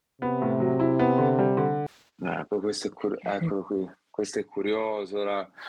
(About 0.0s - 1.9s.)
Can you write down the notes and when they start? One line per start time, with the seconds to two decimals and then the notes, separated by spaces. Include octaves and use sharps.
0.22 C3 B3
0.42 A2
0.60 F#3
0.80 E4
0.99 B3
1.18 D3
1.39 G3
1.57 D3